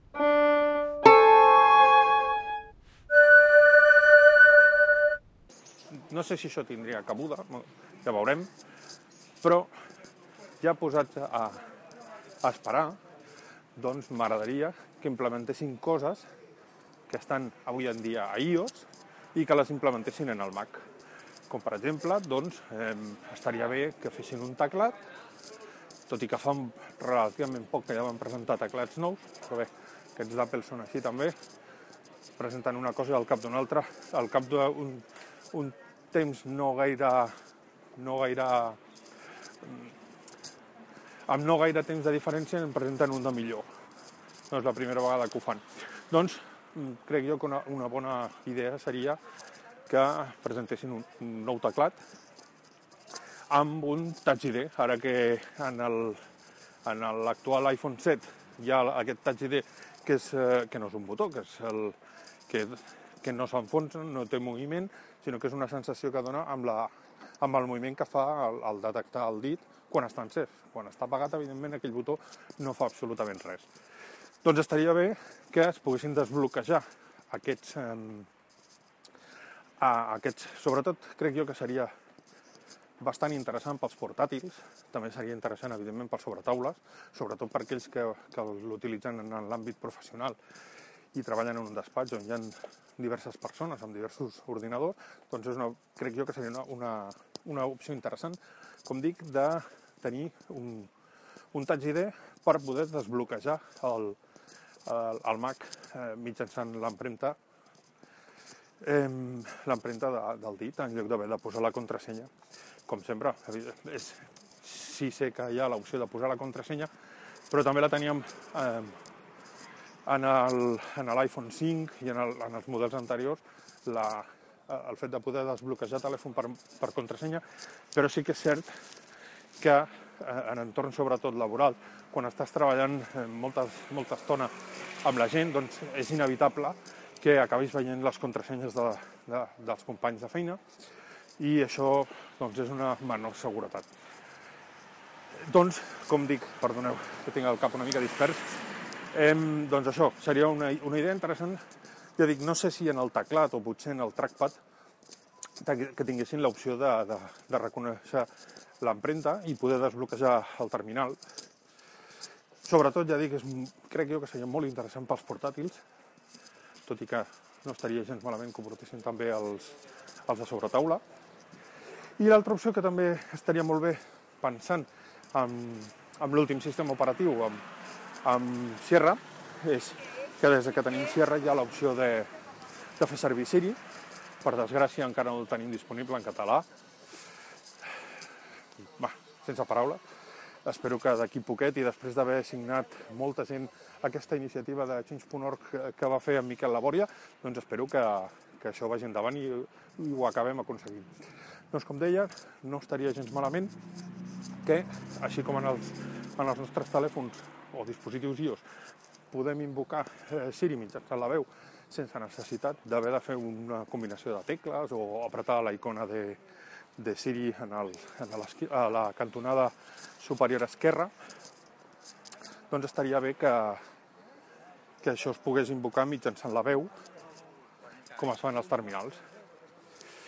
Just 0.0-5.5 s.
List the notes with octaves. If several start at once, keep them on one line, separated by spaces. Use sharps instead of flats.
D4
A4 C5 G#5 C#6
D5 F#6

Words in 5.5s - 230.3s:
no sé si això tindria cabuda, ja veurem, però ja posats a, a esperar, doncs m'agradaria que implementessin coses que estan avui en dia a iOS i que les implementessin en el Mac. Com per exemple, doncs, eh, estaria bé que fessin un teclat, tot i que fa relativament poc que ja van presentar teclats nous, però bé, aquests d'Apple són així també, presenten una cosa al cap d'una altra, al cap d'un un temps no gaire, no gaire amb no gaire temps de diferència en presenten un de millor. No és la primera vegada que ho fan. Doncs mm, crec jo que una, una bona idea seria que presentessin un, un nou teclat amb un Touch ID, ara que en l'actual iPhone 7 hi ha aquest Touch ID que, és, eh, que no és un botó, que és el que, que no s'enfonsa, no té moviment, sinó que és una sensació que dona amb, la, amb el moviment que fa el, el detectar el dit quan està encès. Quan està apagat, evidentment, aquell botó no fa absolutament res. Doncs estaria bé que es poguessin desbloquejar aquests, eh, aquests... Sobretot, crec jo que seria bastant interessant pels portàtils, també seria interessant, evidentment, pels sobretaules, sobretot per aquells que, que l'utilitzen en l'àmbit professional i treballen en un despatx on hi ha diverses persones amb diversos ordinadors, doncs és una, crec jo que seria una, una, una opció interessant, com dic, de tenir un, un Touch ID per poder desbloquejar el, el, el Mac eh, mitjançant l'empremta eh, l'empremta de, del dit en lloc d'haver de posar la contrasenya. Com sempre, és, sí sé que hi ha l'opció de posar la contrasenya, però també la teníem eh, en l'iPhone 5 i en, el, en els models anteriors la, el fet de poder desbloquejar telèfon per, per contrasenya, però sí que és cert que eh, en entorn sobretot laboral, quan estàs treballant eh, molta, molta estona amb la gent, doncs és inevitable que acabis veient les contrasenyes de, de, dels companys de feina i això doncs, és una menor seguretat. Doncs, com dic, perdoneu que tinc el cap una mica dispers, Em, doncs això, seria una, una idea interessant. Ja dic, no sé si en el teclat o potser en el trackpad que tinguessin l'opció de, de, de reconèixer l'empremta i poder desbloquejar el terminal. Sobretot, ja dic, és, crec jo que seria molt interessant pels portàtils, tot i que no estaria gens malament que ho portessin també els, els de sobretaula. I l'altra opció que també estaria molt bé pensant en, en l'últim sistema operatiu, amb, amb Sierra, és que des que tenim Sierra hi ha l'opció de, de fer servir Siri. Per desgràcia encara no el tenim disponible en català. Va, sense paraula. Espero que d'aquí poquet i després d'haver signat molta gent aquesta iniciativa de Change.org que va fer en Miquel Labòria, doncs espero que, que això vagi endavant i, i ho acabem aconseguint. Doncs com deia, no estaria gens malament que, així com en els, en els nostres telèfons o dispositius iOS, podem invocar eh, Siri mitjançant la veu sense necessitat d'haver de fer una combinació de tecles o apretar la icona de, de Siri en, el, en a la cantonada superior esquerra, doncs estaria bé que, que això es pogués invocar mitjançant la veu, com es fa en els terminals.